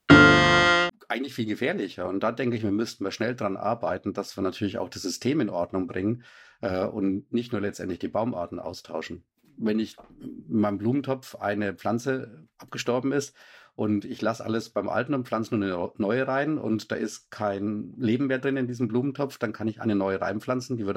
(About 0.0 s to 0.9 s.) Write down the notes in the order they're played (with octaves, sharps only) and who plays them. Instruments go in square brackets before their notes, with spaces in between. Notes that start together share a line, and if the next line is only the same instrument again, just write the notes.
[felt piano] G1 D2 [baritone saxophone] F3 [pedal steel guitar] F6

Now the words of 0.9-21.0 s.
eigentlich viel gefährlicher. Und da denke ich, wir müssten wir schnell dran arbeiten, dass wir natürlich auch das System in Ordnung bringen äh, und nicht nur letztendlich die Baumarten austauschen wenn ich in meinem Blumentopf eine Pflanze abgestorben ist und ich lasse alles beim Alten und pflanze nur eine neue rein und da ist kein Leben mehr drin in diesem Blumentopf, dann kann ich eine neue reinpflanzen, die wird